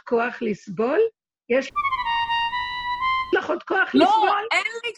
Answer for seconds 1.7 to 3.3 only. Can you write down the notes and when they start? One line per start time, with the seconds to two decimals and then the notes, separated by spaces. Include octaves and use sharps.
1.76 D6
1.83 C#6
1.91 C6
1.97 B5
2.04 A#5
2.28 A#5
2.52 B5
3.00 C6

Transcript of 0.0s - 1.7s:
כוח לסבול? יש